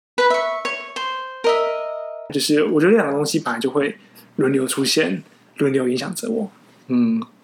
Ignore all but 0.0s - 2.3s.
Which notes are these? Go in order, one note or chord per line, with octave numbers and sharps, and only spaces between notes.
B4 B5
E5 C#6
C#5
C5
A#4 D#5 E5